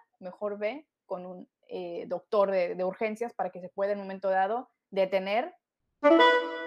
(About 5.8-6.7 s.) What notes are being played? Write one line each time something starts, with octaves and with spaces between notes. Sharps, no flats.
D4
E4
B4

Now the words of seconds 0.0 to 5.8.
mejor ve con un eh, doctor de, urgencias para que se pueda en un momento dado detener